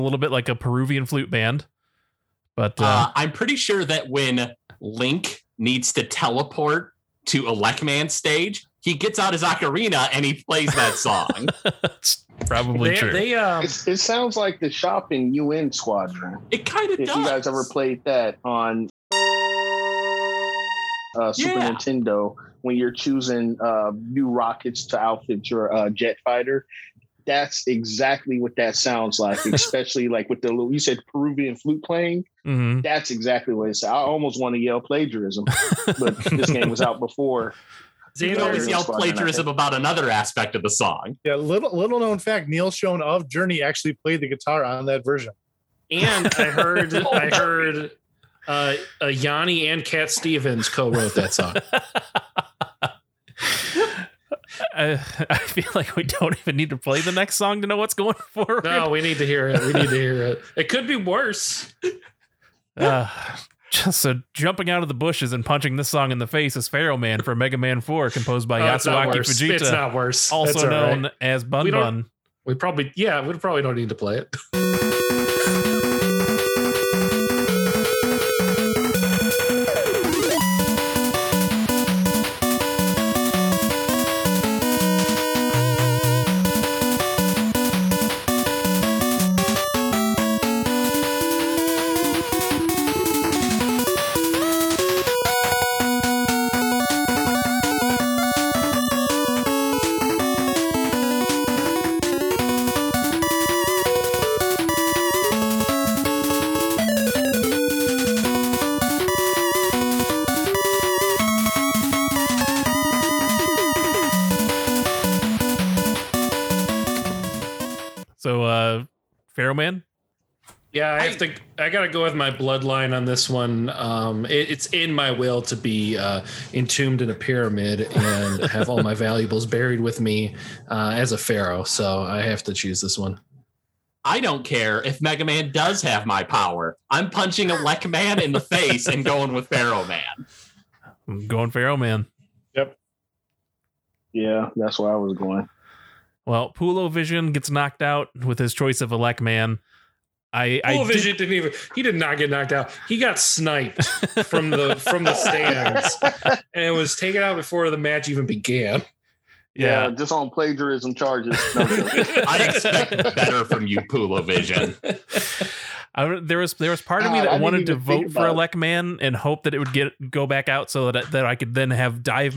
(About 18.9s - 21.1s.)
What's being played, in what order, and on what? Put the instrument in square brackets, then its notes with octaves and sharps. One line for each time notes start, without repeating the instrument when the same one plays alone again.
[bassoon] G3 [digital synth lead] A#5